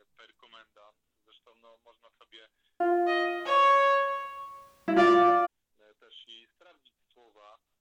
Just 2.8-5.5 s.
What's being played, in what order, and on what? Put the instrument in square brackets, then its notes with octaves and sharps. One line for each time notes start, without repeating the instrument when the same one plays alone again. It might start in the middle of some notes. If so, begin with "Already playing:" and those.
Already playing: [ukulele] F4
[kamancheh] D#5
C#5
[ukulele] E4
[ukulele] F4 [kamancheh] D5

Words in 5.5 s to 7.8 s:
e, też i sprawdzić słowa